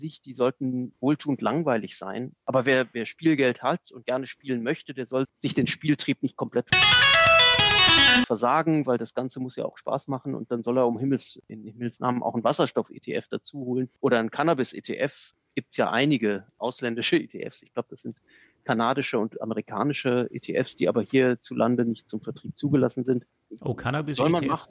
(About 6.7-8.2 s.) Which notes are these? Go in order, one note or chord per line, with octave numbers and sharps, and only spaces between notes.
F#4
G#4
B4
C#5
E5
E5
B4
G#4
G#4
F#4
E4
C#4
B3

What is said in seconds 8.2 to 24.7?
versagen, weil das Ganze muss ja auch Spaß machen und dann soll er um Himmels, in Himmels Namen auch einen Wasserstoff-ETF dazu holen oder einen Cannabis-ETF. Gibt es ja einige ausländische ETFs. Ich glaube, das sind kanadische und amerikanische ETFs, die aber hierzulande nicht zum Vertrieb zugelassen sind. Oh, Cannabis-ETFs